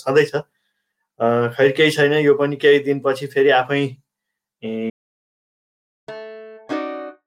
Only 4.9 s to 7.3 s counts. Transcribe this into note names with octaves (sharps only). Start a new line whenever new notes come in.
A3
C#4 D#4 F#4 C5 D5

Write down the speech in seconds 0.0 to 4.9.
छँदैछ। खै केही छैन। यो पनि केही दिनपछि फेरि आफै